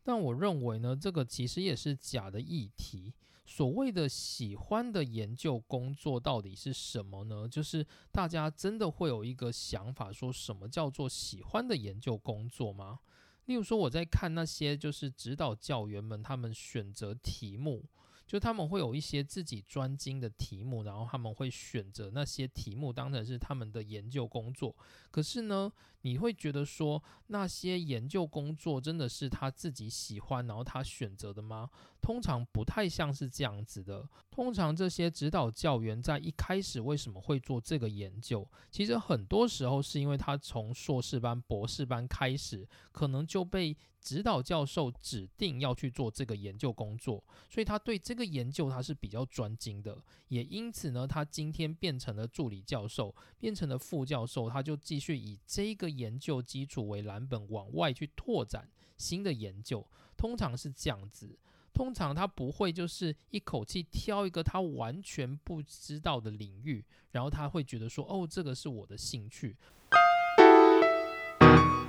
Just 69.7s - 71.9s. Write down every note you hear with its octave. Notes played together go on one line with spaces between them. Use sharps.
F5 D#6 G6
E4 F#4 G4 A4
E5
E2 B2 D#3 C#6 D#6
C#6